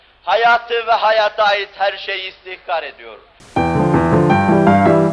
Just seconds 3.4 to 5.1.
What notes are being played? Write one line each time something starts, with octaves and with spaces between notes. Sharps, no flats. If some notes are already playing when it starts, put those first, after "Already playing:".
E2 G5
D3 F3
E2
D3 F3
G2 G5
E3 G3
G2 F5
E3 G3 E5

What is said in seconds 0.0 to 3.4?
Hayatı ve hayata ait her şeyi istihkar ediyor.